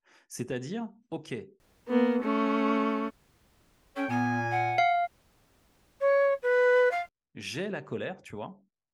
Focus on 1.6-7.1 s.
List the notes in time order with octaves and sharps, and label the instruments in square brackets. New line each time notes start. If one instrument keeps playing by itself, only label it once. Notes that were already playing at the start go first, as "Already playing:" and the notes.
[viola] A#3 B3
A3 C#4
[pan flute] C#4 [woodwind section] A4 C#5 G5
[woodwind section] A#2 G#5 [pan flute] B3
[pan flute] F#5
[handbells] F5
[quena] C#5
B4
F5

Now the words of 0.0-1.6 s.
C'est-à-dire, ok,